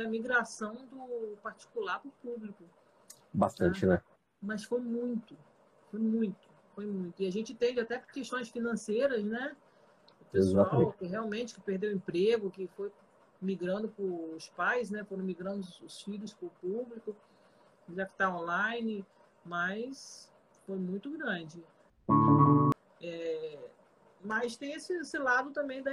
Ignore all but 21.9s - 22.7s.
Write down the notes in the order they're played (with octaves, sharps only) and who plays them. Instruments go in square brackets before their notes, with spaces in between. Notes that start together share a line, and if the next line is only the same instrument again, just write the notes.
[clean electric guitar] A2 [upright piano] D3
[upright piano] D3
[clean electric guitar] C#3
[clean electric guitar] B2 [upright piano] D3